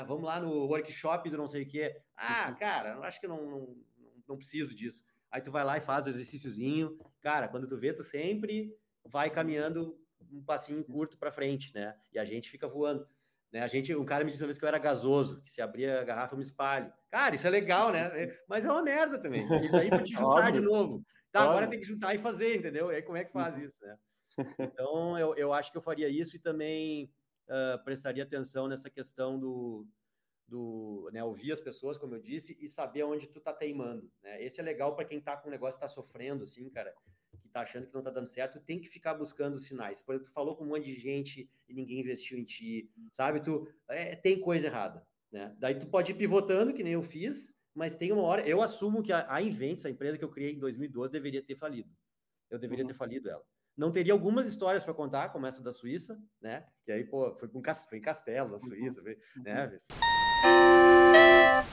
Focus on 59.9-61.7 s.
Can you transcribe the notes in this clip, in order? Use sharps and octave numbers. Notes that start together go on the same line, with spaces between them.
A#5
C4 F4 D5
E5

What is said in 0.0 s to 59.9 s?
Vamos lá no workshop do não sei o quê. Ah, cara, acho que não, não, não preciso disso. Aí tu vai lá e faz o exercíciozinho. Cara, quando tu vê, tu sempre vai caminhando um passinho curto para frente, né? E a gente fica voando. Né? A gente, um cara me disse uma vez que eu era gasoso, que se abria a garrafa eu me espalho. Cara, isso é legal, né? Mas é uma merda também. E daí pra te juntar de novo. Tá, agora tem que juntar e fazer, entendeu? E aí como é que faz isso, né? Então eu, eu acho que eu faria isso e também uh, prestaria atenção nessa questão do, do né, ouvir as pessoas, como eu disse, e saber onde tu tá teimando. Né? Esse é legal para quem tá com o negócio, tá sofrendo, assim, cara, que tá achando que não tá dando certo, tem que ficar buscando sinais. Por exemplo, tu falou com um monte de gente e ninguém investiu em ti, sabe? Tu é, tem coisa errada, né? Daí tu pode ir pivotando, que nem eu fiz, mas tem uma hora. Eu assumo que a, a a empresa que eu criei em 2012, deveria ter falido. Eu deveria uhum. ter falido ela. Não teria algumas histórias para contar, como essa da Suíça, né? Que aí, pô, foi, um castelo, foi em Castelo, na uhum. Suíça, foi, né? Uhum.